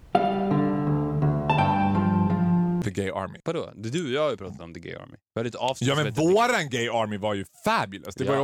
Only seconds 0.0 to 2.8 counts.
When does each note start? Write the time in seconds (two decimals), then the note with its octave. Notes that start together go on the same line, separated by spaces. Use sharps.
0.15 G3 F5
0.51 D3
0.87 D2
1.22 D2
1.50 A5
1.58 G2 G5
1.95 F3
2.30 F3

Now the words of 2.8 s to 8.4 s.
The Gay Army. Vadå? Du och jag har ju pratat om The Gay Army. Vi hade ett avsnitt Ja men våran Gay Army var ju fabulous. Det var ju Ja.